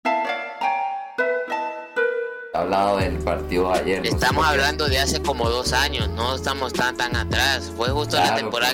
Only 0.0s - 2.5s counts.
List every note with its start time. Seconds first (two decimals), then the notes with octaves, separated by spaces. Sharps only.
0.05 E4 E5 F5 A5
0.25 C#5 D5 F5
0.61 C#5 G5 G#5 A#5
1.18 B4 E5
1.48 E4 D#5 A5
1.96 A#4 B4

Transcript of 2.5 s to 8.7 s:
hablado del partido ayer. Estamos hablando de hace como dos años, no estamos tan tan atrás. Fue justo la temporada